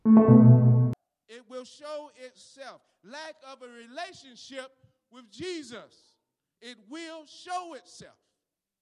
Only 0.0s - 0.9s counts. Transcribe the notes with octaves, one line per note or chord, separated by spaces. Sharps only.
A3
A3
B2